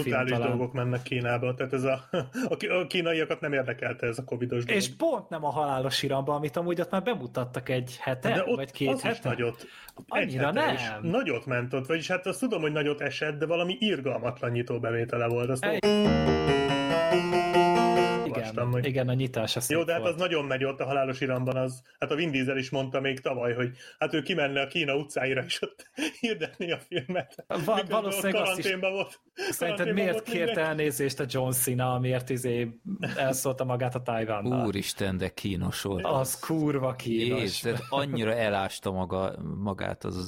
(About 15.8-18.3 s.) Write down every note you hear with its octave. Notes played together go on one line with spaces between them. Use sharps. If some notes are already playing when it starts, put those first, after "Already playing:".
G#3
D#2
D#2
C#3
C#3
E3
F3
F3
F3
A#3
F3